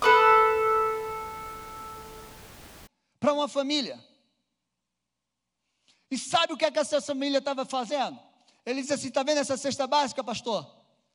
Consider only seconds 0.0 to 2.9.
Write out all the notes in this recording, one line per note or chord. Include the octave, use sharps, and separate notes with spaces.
A4 B4 D#6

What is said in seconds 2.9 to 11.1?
para uma família. E sabe o que, é que essa família estava fazendo? Ele disse assim: está vendo essa cesta básica, pastor?